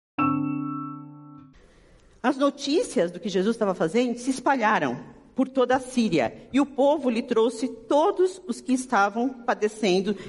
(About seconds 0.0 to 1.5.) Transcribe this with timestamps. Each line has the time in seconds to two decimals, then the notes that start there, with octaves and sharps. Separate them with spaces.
0.18 D3 C4 D4 C#6 E6 E7